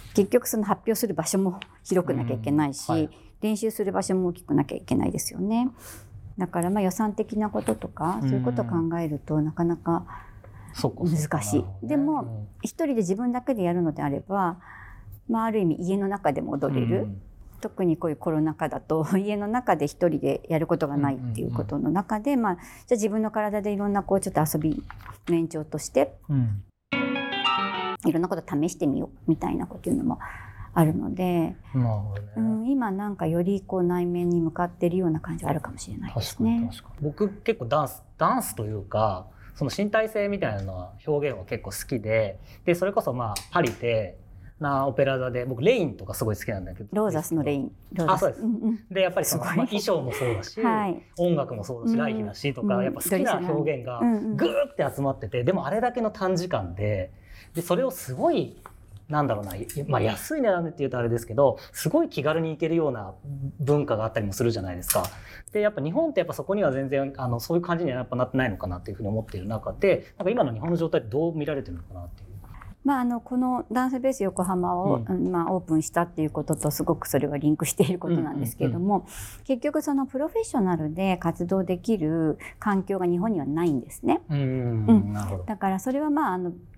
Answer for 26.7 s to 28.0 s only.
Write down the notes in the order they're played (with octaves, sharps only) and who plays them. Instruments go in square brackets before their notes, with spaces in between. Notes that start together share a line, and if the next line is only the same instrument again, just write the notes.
[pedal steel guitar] B3 C#4
G#5
G4
A#5 D6 E6
G3 A#4
F#4 A4